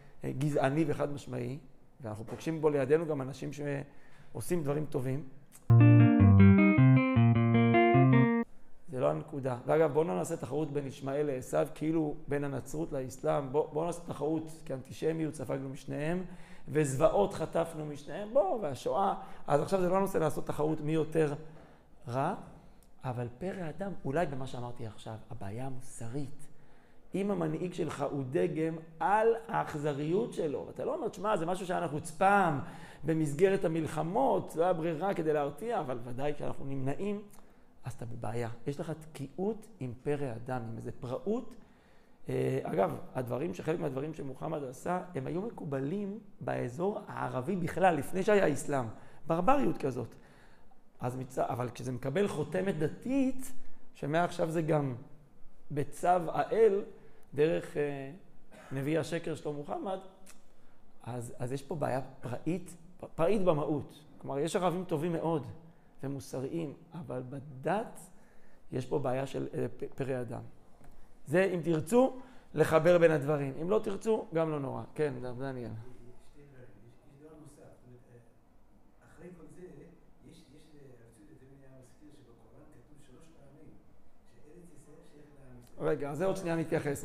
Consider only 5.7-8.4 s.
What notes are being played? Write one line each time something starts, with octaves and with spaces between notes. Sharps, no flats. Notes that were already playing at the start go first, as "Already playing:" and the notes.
Already playing: A#2
D4
A#3
G2
G3
D#4
C3
C4
A#2
A#2
A#3
F4
C3
A#3